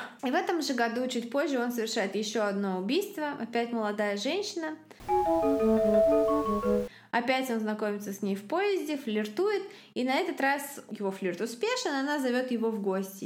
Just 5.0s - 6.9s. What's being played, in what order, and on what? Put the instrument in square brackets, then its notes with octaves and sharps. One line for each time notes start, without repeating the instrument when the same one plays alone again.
[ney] F#4 [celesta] G#5
[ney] E4 [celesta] E5
[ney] C#4 [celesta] A4
[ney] A3 [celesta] A4
[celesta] E5
[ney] G#3
[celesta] E5
[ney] D4
[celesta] A4
[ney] D4 [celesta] C#6
[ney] G#3 [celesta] C#6
[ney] G#3 [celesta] B4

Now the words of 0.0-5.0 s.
И в этом же году, чуть позже, он совершает еще одно убийство, опять молодая женщина,